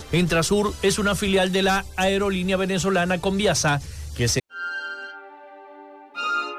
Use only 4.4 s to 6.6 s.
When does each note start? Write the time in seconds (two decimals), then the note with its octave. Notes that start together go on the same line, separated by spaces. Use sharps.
4.54 D4 G4 F6 G6
6.17 D4 F4 G#4 D#6 F6